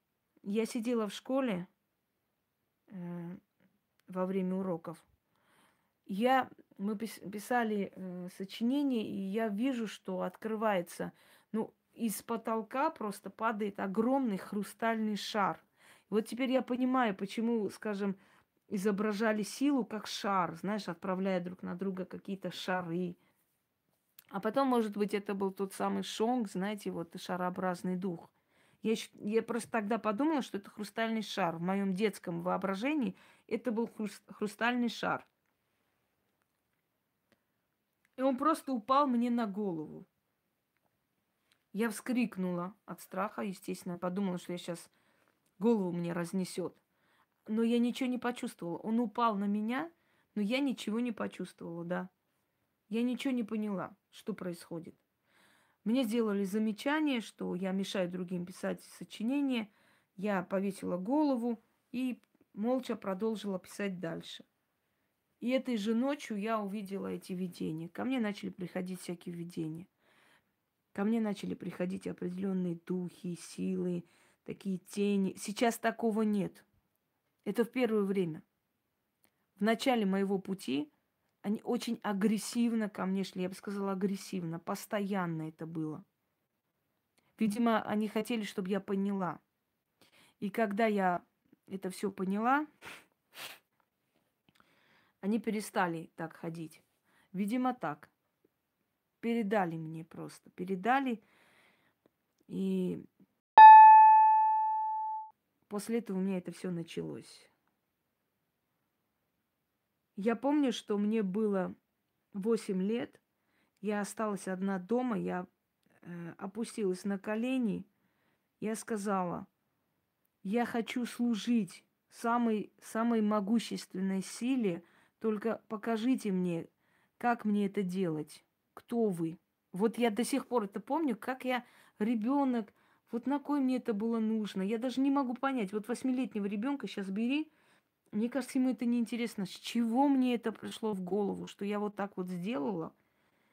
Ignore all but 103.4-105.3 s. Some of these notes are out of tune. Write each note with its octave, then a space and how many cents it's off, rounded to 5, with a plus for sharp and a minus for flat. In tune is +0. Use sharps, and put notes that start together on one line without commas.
A5 -15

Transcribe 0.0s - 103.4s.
Я сидела в школе э, во время уроков. Я, мы писали э, сочинение, и я вижу, что открывается, ну, из потолка просто падает огромный хрустальный шар. Вот теперь я понимаю, почему, скажем, изображали силу как шар, знаешь, отправляя друг на друга какие-то шары. А потом, может быть, это был тот самый шонг, знаете, вот шарообразный дух. Я, я просто тогда подумала, что это хрустальный шар. В моем детском воображении это был хрустальный шар. И он просто упал мне на голову. Я вскрикнула от страха, естественно. Подумала, что я сейчас голову мне разнесет. Но я ничего не почувствовала. Он упал на меня, но я ничего не почувствовала, да. Я ничего не поняла, что происходит. Мне сделали замечание, что я мешаю другим писать сочинения. Я повесила голову и молча продолжила писать дальше. И этой же ночью я увидела эти видения. Ко мне начали приходить всякие видения. Ко мне начали приходить определенные духи, силы, такие тени. Сейчас такого нет. Это в первое время. В начале моего пути они очень агрессивно ко мне шли, я бы сказала агрессивно, постоянно это было. Видимо, они хотели, чтобы я поняла. И когда я это все поняла, они перестали так ходить. Видимо, так. Передали мне просто. Передали. И